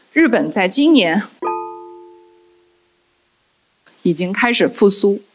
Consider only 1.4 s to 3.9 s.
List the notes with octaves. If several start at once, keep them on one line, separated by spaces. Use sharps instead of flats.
F4 A4 A5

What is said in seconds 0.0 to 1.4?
日本在今年